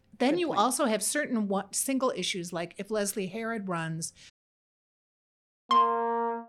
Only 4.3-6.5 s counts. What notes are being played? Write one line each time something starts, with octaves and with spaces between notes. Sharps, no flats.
A#3 C6